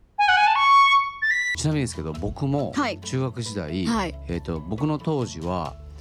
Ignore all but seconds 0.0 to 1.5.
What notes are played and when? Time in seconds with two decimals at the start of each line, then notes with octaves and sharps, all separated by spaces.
0.19 G#5
0.28 F#5
0.37 G#5
0.47 A5
0.55 C#6
1.22 A6
1.31 B6